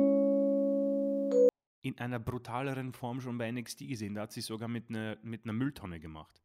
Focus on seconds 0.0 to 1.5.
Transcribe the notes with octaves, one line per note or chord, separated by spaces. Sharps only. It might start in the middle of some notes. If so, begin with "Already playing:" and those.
Already playing: G#3 C#4 E4 C#5
B4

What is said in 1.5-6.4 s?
in einer brutaleren Form schon bei NXT gesehen. Da hat sie sogar mit einer mit einer Mülltonne gemacht.